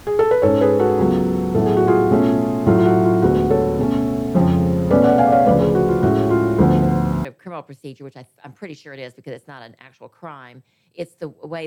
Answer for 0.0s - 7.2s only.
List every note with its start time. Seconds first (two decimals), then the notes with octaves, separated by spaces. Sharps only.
0.07 G#4
0.19 A4
0.31 B4
0.42 G#2 G#3 C#4 A4 C#5
0.61 G#4 B4
0.80 F#4 A4
0.99 C#2 C#3 F#3 B3
1.55 A2 F#3 B3 A4
1.66 G#4
1.77 F#4
1.87 F4 G#4
2.11 B2 A3 C#4
2.66 A2 F#3 A3 F4
2.78 F4
2.85 F#4
3.04 F4
3.22 D2 D3 G#3 B3 F#4
3.50 A4 C#5
3.79 B2 A3 C#4
4.34 F2 C#3 F3 G#3
4.91 B2 A3 C#4 B4 D5
5.04 D5 F#5
5.18 F5 G#5
5.27 D5
5.32 C#5 F5
5.46 D2 C#3 F3 B4 D5
5.60 G#4 B4
5.75 F#4
5.88 F4
6.03 A2 G#3 C#4 F#4
6.30 F4
6.58 D2 D3 F3 B3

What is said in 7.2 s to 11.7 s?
of Criminal Procedure, which I, I'm pretty sure it is because it's not an actual crime. It's the way